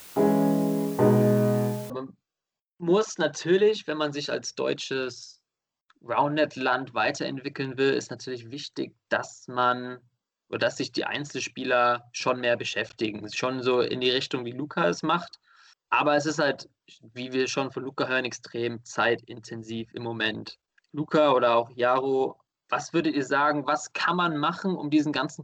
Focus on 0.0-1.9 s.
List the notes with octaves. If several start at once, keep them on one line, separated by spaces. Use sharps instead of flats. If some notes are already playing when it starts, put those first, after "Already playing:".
E3 G#3 C#4 E4 G#4
B2 G#3 D#4